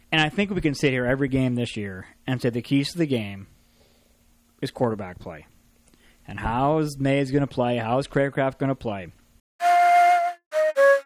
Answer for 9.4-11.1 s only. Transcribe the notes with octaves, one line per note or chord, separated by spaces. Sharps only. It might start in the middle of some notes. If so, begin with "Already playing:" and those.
F5
D#5
C#5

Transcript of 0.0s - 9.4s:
and I think we can sit here every game this year and say the keys to the game is quarterback play. And how is Mays going to play? How is Craycraft going to play?